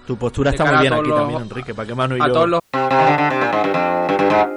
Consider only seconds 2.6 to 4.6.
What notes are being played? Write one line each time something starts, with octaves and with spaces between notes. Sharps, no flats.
C3
C3
D#3
D3
D3
C3
A#2
G#2
G2
F2
G2
G2
G#2